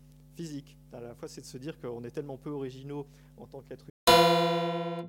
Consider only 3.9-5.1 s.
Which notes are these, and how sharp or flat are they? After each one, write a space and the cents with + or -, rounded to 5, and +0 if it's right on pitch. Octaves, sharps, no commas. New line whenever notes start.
F3 -45 F4 +0 B4 +0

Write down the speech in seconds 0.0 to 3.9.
physique. À la fois c'est de se dire qu'on est tellement peu originaux en tant qu'être